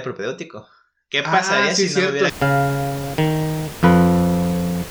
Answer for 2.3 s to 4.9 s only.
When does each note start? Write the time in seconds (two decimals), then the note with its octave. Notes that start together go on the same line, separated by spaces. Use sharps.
2.42 C#3 F5
3.18 D#3
3.83 F2 F3 B4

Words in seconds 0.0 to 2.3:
propedéutico. ¿Qué pasaría Ah, sí, si no cierto, hubiera